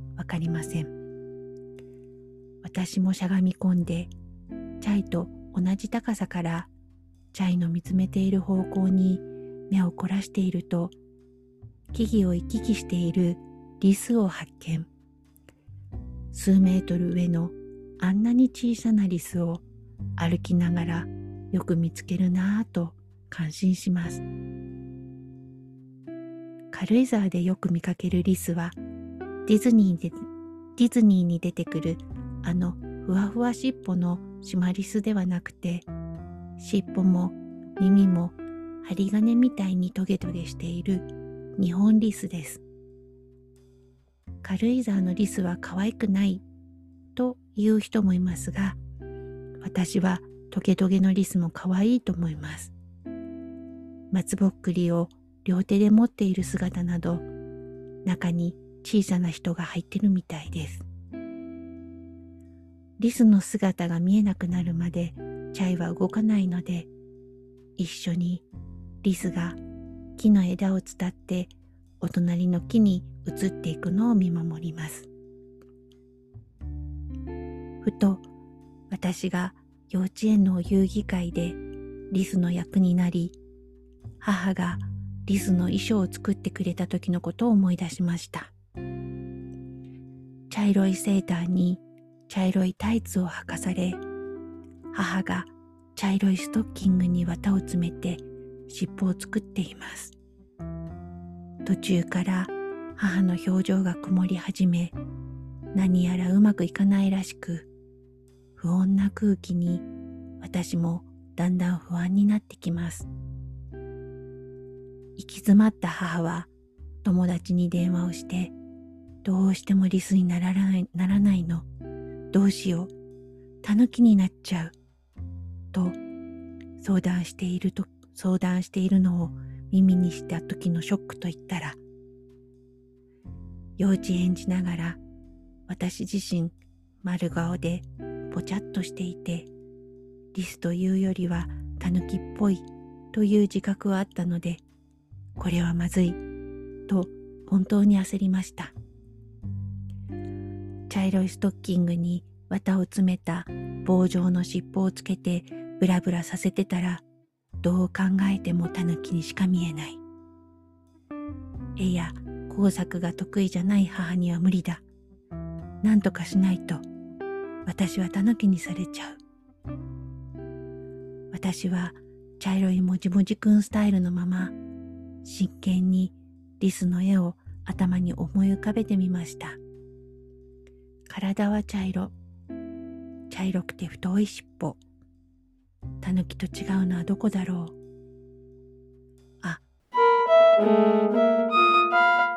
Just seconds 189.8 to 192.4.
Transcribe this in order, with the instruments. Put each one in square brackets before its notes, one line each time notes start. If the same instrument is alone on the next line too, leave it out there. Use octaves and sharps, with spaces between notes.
[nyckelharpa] A#4 B5
E5
G#3 A3
A#3 E5
F4 D#6
F5 B5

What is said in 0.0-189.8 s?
わかりません。私もしゃがみ込んでチャイと同じ高さからチャイの見つめている方向に目を凝らしていると木々を行き来しているリスを発見。数メートル上のあんなに小さなリスを歩きながらよく見つけるなぁと感心します。軽井沢でよく見かけるリスはディズニーでディズニーに出てくるあのふわふわ尻尾のシマリスではなくて尻尾も耳も針金みたいにトゲトゲしている日本リスです。軽井沢のリスは可愛くないという人もいますが、私はトゲトゲのリスも可愛いと思います。松ぼっくりを両手で持っている姿など、中に小さな人が入ってるみたいです。リスの姿が見えなくなるまでチャイは動かないので、一緒にリスが木の枝を伝ってお隣の木に移っていくのを見守ります。ふと私が幼稚園の遊戯会でリスの役になり、母がリスの衣装を作ってくれた時のことを思い出しました。茶色いセーターに茶色いタイツを履かされ、母が茶色いストッキングに綿を詰めて尻尾を作っています。途中から母の表情が曇り始め、何やらうまくいかないらしく、不穏な空気に私もだんだん不安になってきます。行き詰まった母は友達に電話をして、どうしてもリスにならないならないの。どうしよう。タヌキになっちゃう。と相談していると、相談しているのを耳にした時のショックと言ったら、幼稚園児ながら私自身丸顔でぽちゃっとしていて、リスというよりはタヌキっぽいという自覚はあったので、これはまずいと本当に焦りました。茶色いストッキングに綿を詰めた棒状の尻尾をつけてブラブラさせてたらどう考えてもタヌキにしか見えない。絵や工作が得意じゃない母には無理だ。なんとかしないと私はタヌキにされちゃう。私は茶色いもじもじくんスタイルのまま真剣にリスの絵を頭に思い浮かべてみました。体は茶色。茶色くて太い尻尾。タヌキと違うのはどこだろう？あ、